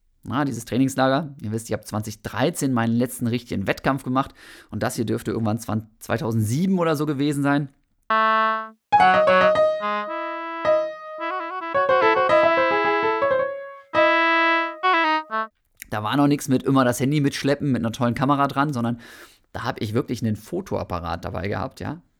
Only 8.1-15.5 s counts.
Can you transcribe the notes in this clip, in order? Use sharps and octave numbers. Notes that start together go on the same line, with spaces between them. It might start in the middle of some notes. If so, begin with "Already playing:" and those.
Already playing: A3
G#5
F#3 F#5
D#5
F#3 C#5
D#5
D#5
G#3
E4
D#5
E4
F#4
E4
F#4
E4
F#4 C#5
F#4 C5
E4 A4
F#4 C5
E4 D#5
E5
C5
G#4
G#4
A4
C#5
C5
C#5
E4 D#5
F#4
E4
D#4
A3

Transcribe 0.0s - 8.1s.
Na, dieses Trainingslager, ihr wisst, ich habe 2013 meinen letzten richtigen Wettkampf gemacht und das hier dürfte irgendwann 2007 oder so gewesen sein.